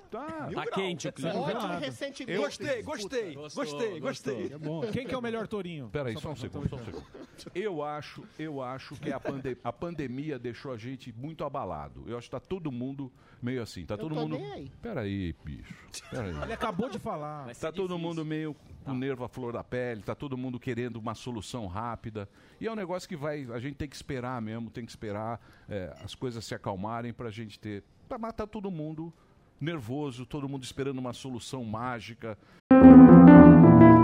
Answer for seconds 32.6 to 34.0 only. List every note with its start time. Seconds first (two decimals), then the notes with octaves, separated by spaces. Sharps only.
32.71 C4
32.81 E2 C4
32.90 B3
33.08 F3 C4
33.27 D4
33.36 E2
33.63 A#2 E4
33.81 E4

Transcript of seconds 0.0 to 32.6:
Tá. Tá graus. quente o clima. Ódio nada. e ressentimento. Gostei, gostei, Gostou, gostei, gostei. É bom. Quem que é o melhor tourinho? Peraí, só um segundo, só um segundo. Eu acho, eu acho que a, pande- a pandemia deixou a gente muito abalado. Eu acho que tá todo mundo meio assim. Tá todo tô mundo. Peraí, bicho. Peraí. Ele acabou de falar. Tá todo mundo meio com o nervo à flor da pele, tá todo mundo querendo uma solução rápida. E é um negócio que vai. A gente tem que esperar mesmo, tem que esperar é, as coisas se acalmarem pra gente ter. Pra matar todo mundo nervoso, todo mundo esperando uma solução mágica,